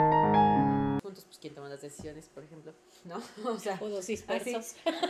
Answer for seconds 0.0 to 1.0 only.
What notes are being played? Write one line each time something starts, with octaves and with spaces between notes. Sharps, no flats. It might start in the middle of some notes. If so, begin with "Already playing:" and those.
Already playing: D#3 A5
A#5
G#2
G#5
C#3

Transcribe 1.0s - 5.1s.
juntos, pues quién toma las decisiones, por ejemplo, ¿no? O sea, o dos dispersos.